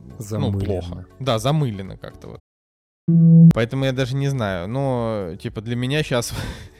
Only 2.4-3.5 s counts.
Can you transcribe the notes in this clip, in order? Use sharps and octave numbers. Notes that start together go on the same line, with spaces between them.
E3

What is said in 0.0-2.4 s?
Замыленно. плохо. Да, замылено как-то вот.